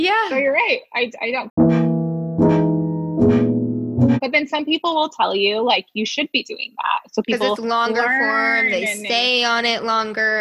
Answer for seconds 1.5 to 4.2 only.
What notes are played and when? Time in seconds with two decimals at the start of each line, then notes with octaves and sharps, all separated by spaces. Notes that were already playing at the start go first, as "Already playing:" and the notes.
1.57 E3 A#3 E4
2.38 E3 G#3 D#4
3.17 A#2 G#3 B3 E4
3.97 B2 A#3 C#4